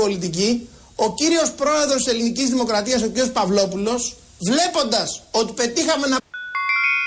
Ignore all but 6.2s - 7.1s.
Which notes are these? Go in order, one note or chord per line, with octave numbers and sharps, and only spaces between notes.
F#6
C#6 C7
C7 D7
F6
C#7 D#7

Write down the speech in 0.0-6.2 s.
πολιτική, ο κύριος πρόεδρος της ελληνικής δημοκρατίας, ο κύριος Παυλόπουλος, βλέποντας ότι πετύχαμε να